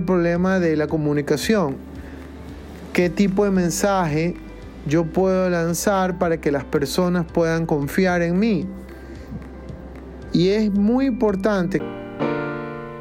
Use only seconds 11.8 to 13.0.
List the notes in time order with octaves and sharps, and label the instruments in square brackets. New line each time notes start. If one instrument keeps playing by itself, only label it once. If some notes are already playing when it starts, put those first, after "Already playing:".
Already playing: [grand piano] A#2 G3 D4 A#4
D3 A#3 D4 F4 A#4